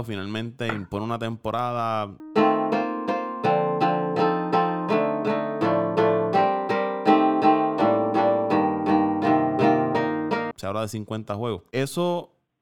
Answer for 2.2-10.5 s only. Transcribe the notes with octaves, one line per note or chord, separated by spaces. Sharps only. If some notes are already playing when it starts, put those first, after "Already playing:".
Already playing: D#4
D#3 A3 C4 F4
A#3 F4 C5
A#3 F4 C5
D3 F3 C4
D3 F3 C4
F3 C4 D#4 A4
F3 C4 D#4 A4
D3 A3 D#4
D3 A3 D#4
A2 F3 A3 D4
A2 F3 A3 D4
G3 C4 G4 A#4
G3 C4 G4 A#4
D#3 A3 C4 G4
D#3 A3 C4 G4
A2 G3 A#3 D4
A2 G3 A#3 D4
G2 D#3 A#3
G2 D#3 A#3
C3 D#3 A#3 F4
C3 D#3 A#3 F4
A#3 D#4 A#4 F5
A#3 D#4 A#4 F5